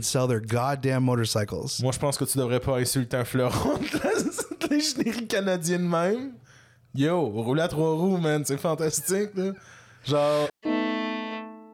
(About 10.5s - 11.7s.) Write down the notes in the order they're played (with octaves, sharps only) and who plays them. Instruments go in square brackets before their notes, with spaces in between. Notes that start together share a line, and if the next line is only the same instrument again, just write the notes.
[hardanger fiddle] A3 [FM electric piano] B3 D#4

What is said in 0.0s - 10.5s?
sell their goddamn motorcycles. Moi, je pense que tu devrais pas insulter un fleuron de la- canadienne même. Yo, rouler à trois roues, man, c'est fantastique, là. Genre,